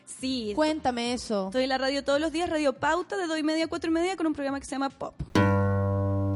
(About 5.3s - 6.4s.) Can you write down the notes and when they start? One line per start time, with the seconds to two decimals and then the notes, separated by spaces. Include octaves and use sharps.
5.35 G2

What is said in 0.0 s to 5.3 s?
Sí. Cuéntame eso. Estoy en la radio todos los días, Radio Pauta, de 2 y media a 4 y media, con un programa que se llama Pop.